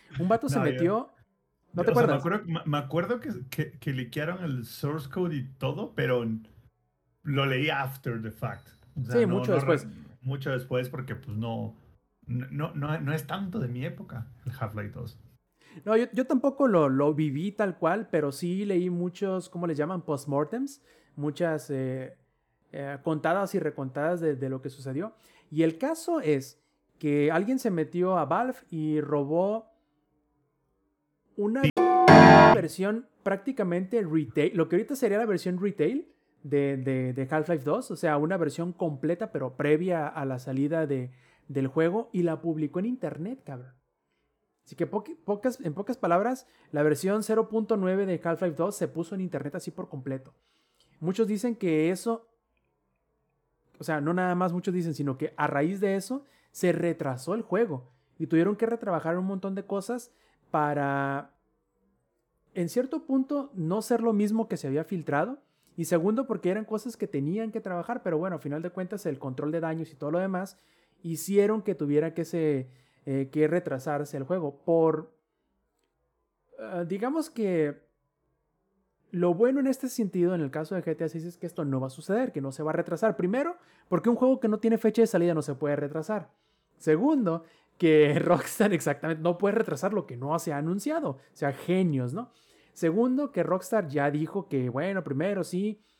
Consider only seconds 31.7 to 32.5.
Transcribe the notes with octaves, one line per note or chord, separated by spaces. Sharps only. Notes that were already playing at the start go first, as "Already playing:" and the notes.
F4 F#5 D6
F2 D#3 G3 A3